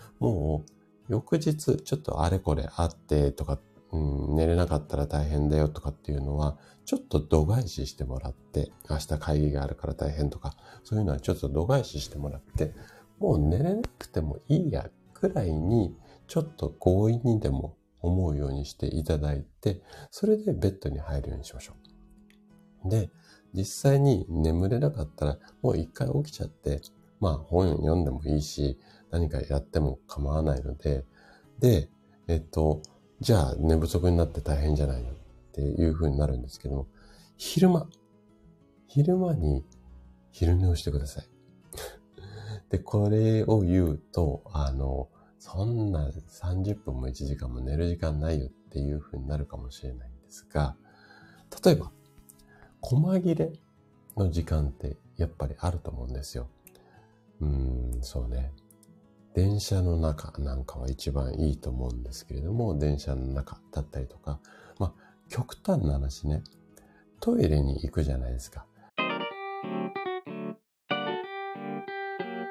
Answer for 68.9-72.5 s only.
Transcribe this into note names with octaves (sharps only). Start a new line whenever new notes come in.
D#3 F#3 A3 C4 C5 D#5
A#4 D5
A#4 D5
G4
D3 F#3 A3 C4
G4
F#4
D3 F#3 A3
D3 G3 A#3 D5 F#5
F#4 A4
G4
D3 G3 A#3
G4
F#3 A#3 G4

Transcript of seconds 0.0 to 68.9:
もう翌日ちょっとあれこれあってとかっうん、寝れなかったら大変だよとかっていうのは、ちょっと度外視してもらって、明日会議があるから大変とか、そういうのはちょっと度外視してもらって、もう寝れなくてもいいや、くらいに、ちょっと強引にでも思うようにしていただいて、それでベッドに入るようにしましょう。で、実際に眠れなかったら、もう一回起きちゃって、まあ本読んでもいいし、何かやっても構わないので、で、えっと、じゃあ寝不足になって大変じゃないのっていう風になるんですけども、昼間、昼間に昼寝をしてください。で、これを言うと、あの、そんな30分も1時間も寝る時間ないよっていう風になるかもしれないんですが、例えば、細切れの時間ってやっぱりあると思うんですよ。うん、そうね。電車の中なんかは一番いいと思うんですけれども、電車の中だったりとか、まあ、極端な話ね、トイレに行くじゃないですか。